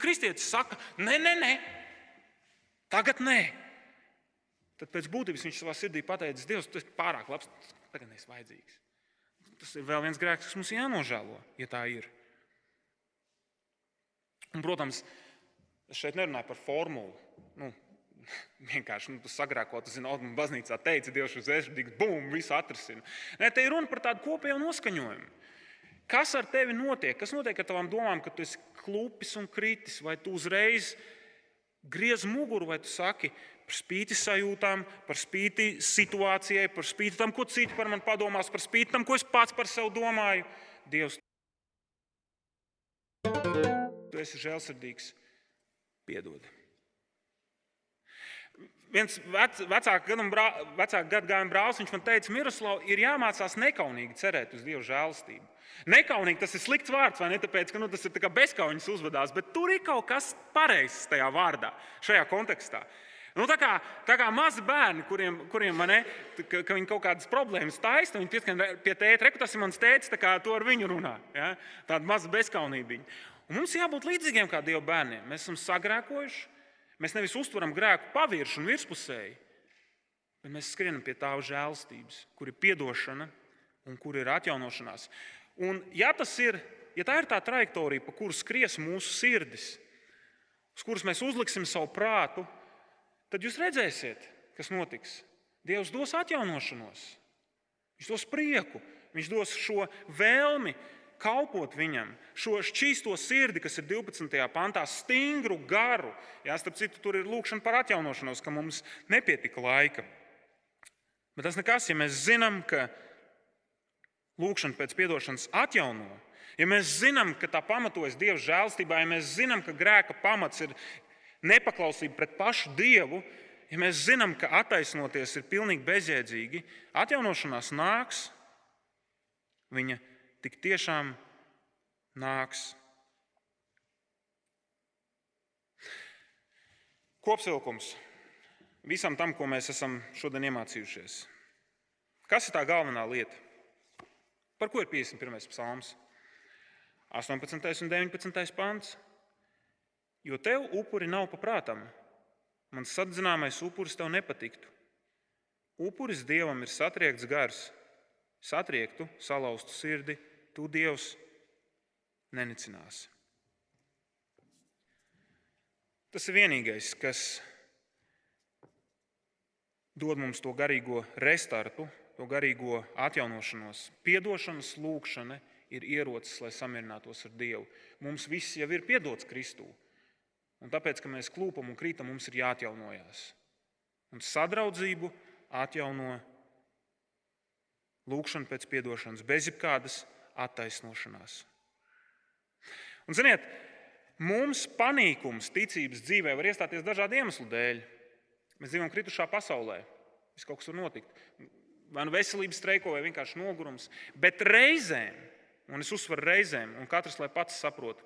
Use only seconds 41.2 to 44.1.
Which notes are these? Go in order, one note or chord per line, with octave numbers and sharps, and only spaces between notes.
A3
D4
F3
D#3
B3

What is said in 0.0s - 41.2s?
kristietis saka, nē, nē, nē, tagad nē, tad pēc būtības viņš savā sirdī pateicis, Dievs, tu esi pārāk labs, tagad neesi vajadzīgs. Tas ir vēl viens grēks, kas mums jānožēlo, ja tā ir. Un, protams, es šeit nerunāju par formulu. Nu, vienkārši nu, sagrākot, tas zina, man baznīcā teica, Dievs uz ēšanu, bum, visu atrisina. Nē, te ir runa par tādu kopēju noskaņojumu. Kas ar tevi notiek? Kas notiek ar tavām domām, kad tu esi klupis un kritis, vai tu uzreiz griez muguru, vai tu saki par spīti sajūtām, par spīti situācijai, par spīti tam, ko citi par mani padomās, par spīti tam, ko es pats par sevi domāju. Dievs,